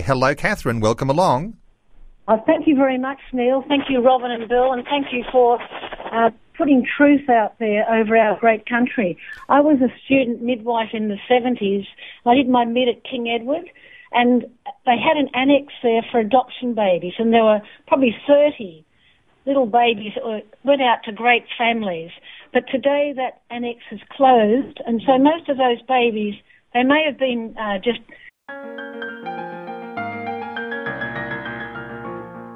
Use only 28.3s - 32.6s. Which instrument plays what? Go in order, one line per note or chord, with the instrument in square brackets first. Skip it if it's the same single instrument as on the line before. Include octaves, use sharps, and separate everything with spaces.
[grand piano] C#4 G#6
A#3
C#4 G6
A#3
G6
A#3 F6
F3 G5
F3 G#5
F3
A#3 G5
A#3
G#2 F5
A#3
A#3 G5
A#3 G#5
A#3 G6
C#4 G#6
C2 G#6
A#2 G#6
C2 A#6
C2 G#6
A#2 G6
A#2 G#6
C2 F6
A#2
F3 C#6
F3
A#2